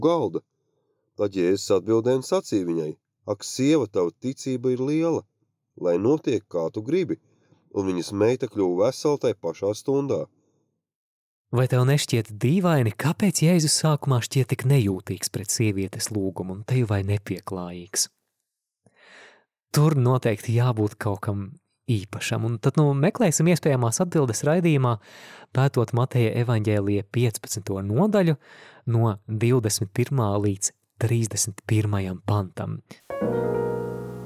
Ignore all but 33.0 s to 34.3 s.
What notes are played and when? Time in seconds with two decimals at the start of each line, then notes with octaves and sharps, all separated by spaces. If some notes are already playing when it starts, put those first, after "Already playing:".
33.10 C#5
33.21 B1 B2 A#3 B4
33.32 A#4
33.44 G#4
33.54 A#4